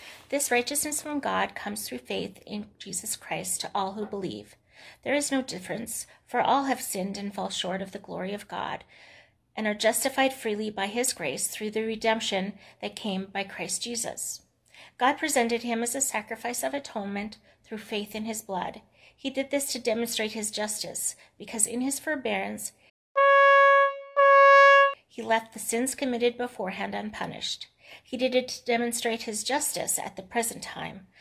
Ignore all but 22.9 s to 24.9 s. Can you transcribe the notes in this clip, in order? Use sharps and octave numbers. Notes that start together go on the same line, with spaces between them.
C#5
C#5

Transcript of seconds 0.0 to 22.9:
This righteousness from God comes through faith in Jesus Christ to all who believe. There is no difference, for all have sinned and fall short of the glory of God, and are justified freely by his grace through the redemption that came by Christ Jesus. God presented him as a sacrifice of atonement through faith in his blood. He did this to demonstrate his justice, because in his forbearance